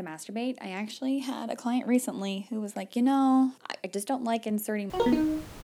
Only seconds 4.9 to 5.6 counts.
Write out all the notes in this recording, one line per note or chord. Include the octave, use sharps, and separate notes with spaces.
F#4
A#4
B3
D#4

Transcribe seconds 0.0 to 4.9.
masturbate. I actually had a client recently who was like, you know, I just don't like inserting